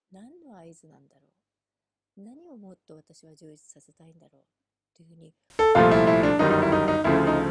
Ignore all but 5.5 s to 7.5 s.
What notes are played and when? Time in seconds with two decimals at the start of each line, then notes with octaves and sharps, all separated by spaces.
5.59 A4
5.75 C2 A#2 F3 A3 F4
5.91 E4
6.07 E4
6.23 D4
6.39 G1 F#2 D#3 G3 D#4
6.51 D#4
6.62 E4
6.72 D#4
6.88 D#4
7.04 D2 C#3 F3 A3 E4
7.27 D#4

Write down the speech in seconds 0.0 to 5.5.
う何の合図なんだろう何をもっと私は充実させたいんだろうっていうふうに